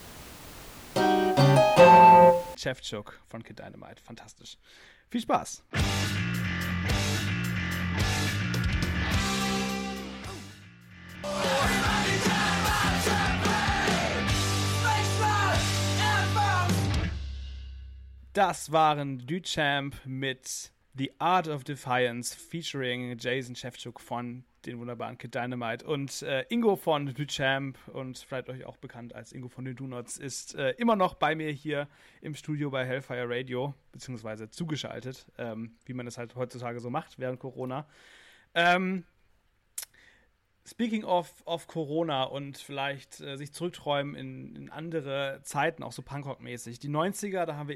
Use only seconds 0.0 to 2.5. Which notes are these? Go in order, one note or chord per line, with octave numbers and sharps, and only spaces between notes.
G3 D#4 F#4
C#3 G3 D4 G4
D#5 G#5
F#2 A2 F3 G3 C5 A5